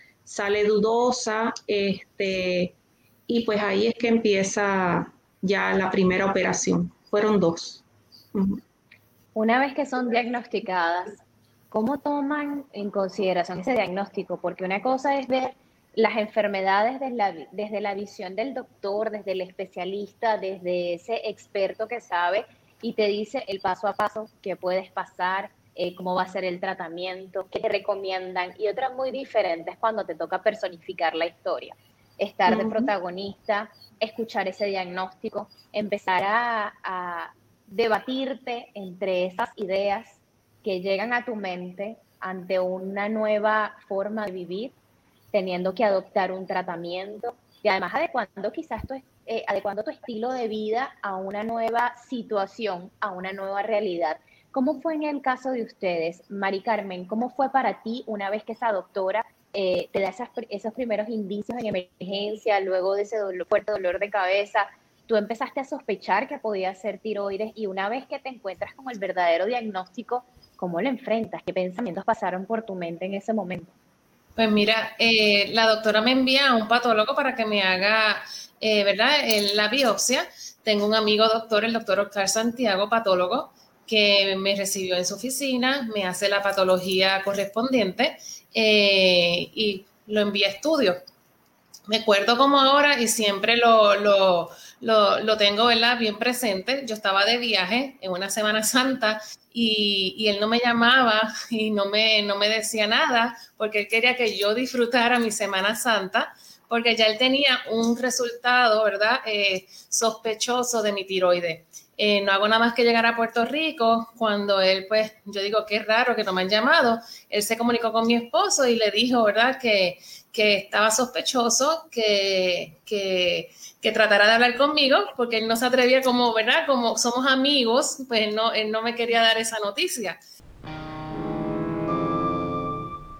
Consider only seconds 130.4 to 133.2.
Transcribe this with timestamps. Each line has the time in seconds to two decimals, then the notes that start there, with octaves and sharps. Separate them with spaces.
130.64 B1 D#3
131.12 D2 E3 G#3
131.87 F2 D6